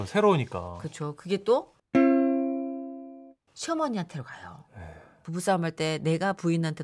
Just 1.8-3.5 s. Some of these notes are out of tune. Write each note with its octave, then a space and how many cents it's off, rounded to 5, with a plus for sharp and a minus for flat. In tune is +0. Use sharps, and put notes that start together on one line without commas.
C4 +45 E4 +45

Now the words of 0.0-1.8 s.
새로우니까. 그렇죠. 그게 또